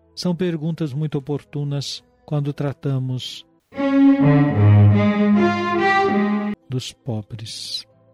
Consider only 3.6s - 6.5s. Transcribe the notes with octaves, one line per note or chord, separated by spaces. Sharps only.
C#4
D3
G#2
G#3
F4
G4
G#3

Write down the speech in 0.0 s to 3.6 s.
São perguntas muito oportunas quando tratamos